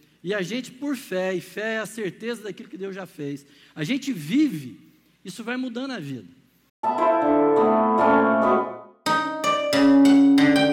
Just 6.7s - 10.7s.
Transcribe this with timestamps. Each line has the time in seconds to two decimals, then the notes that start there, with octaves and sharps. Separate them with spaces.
6.83 B3 E5 A5
6.98 E4 F4 C5 E5
7.22 D3
7.56 A3 B3 C4
7.98 A#2 A3 C4 C#4
8.42 G#3 B3 F#4
9.06 D#4
9.44 D5
9.73 C#3
10.05 F#5
10.38 D3
10.56 G5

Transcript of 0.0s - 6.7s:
e a gente, por fé, e fé é a certeza daquilo que Deus já fez, a gente vive, isso vai mudando a vida.